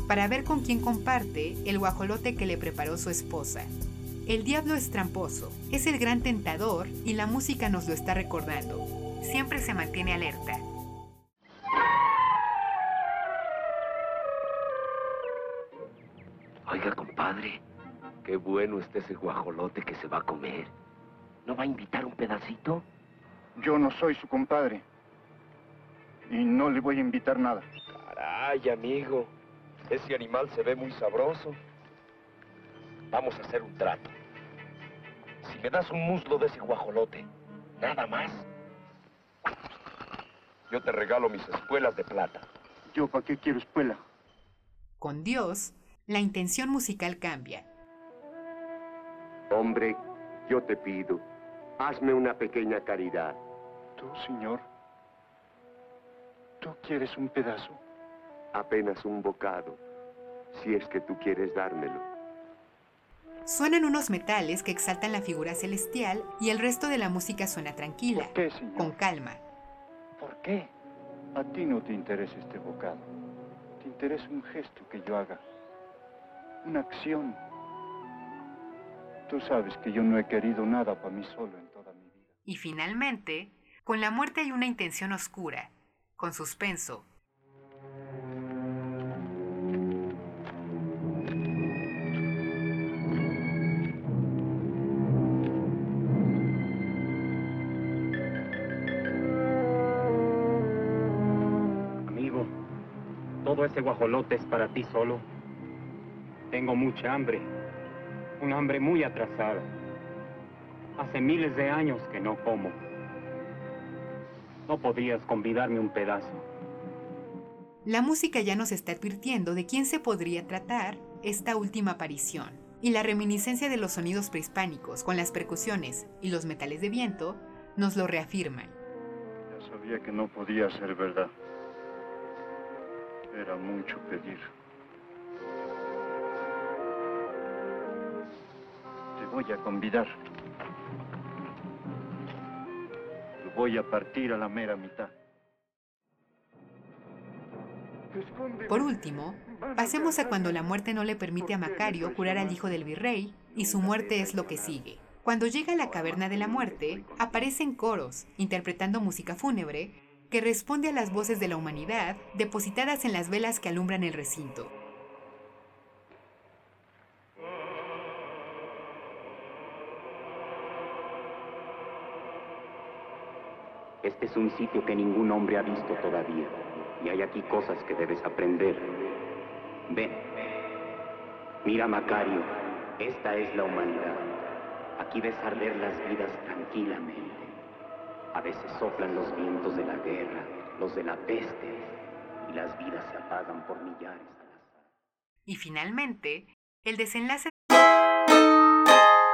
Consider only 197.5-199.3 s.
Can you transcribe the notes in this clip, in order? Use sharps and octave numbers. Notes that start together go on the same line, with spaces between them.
E4 G#4 C5 E5
D#4 A4 D#5
G#4 C5 D#5 A5